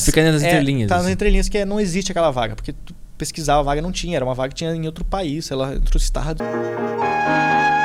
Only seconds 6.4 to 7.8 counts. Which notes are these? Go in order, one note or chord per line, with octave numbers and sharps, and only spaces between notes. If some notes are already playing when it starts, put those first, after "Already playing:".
Already playing: A#2 A#3 G#4 D#5
A#2
A#3 G#4
A#5
D#2 G#5
D#3 C4 D#4
D#2